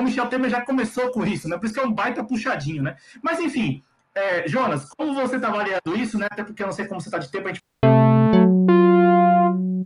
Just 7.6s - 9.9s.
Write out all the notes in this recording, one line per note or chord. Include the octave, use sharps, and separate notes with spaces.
C3 A3
F#3
F4